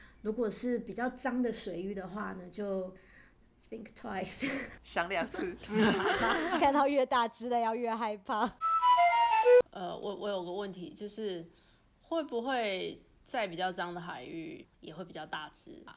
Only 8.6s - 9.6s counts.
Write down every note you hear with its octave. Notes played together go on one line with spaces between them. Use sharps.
E6
B5
F5
A#5
A5
B4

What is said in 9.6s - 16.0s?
呃，我我有个问题，就是会不会在比较脏的海域也会比较大只啊？